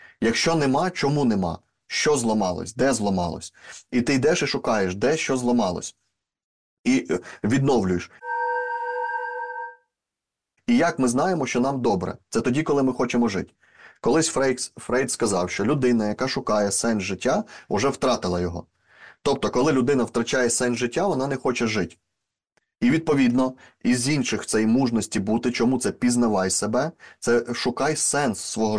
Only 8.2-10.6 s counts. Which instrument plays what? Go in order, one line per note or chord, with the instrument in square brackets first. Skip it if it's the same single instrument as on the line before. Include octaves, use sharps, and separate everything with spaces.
[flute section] B4 A5 A#5 G6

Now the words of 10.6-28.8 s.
І як ми знаємо, що нам добре, це тоді, коли ми хочемо жити. Колись Фрейд, Фрейд сказав, що людина, яка шукає сенс життя, вже втратила його. Тобто, коли людина втрачає сенс життя, вона не хоче жити. І відповідно, із інших цієї мужності бути, чому це пізнавай себе, це шукай сенс свого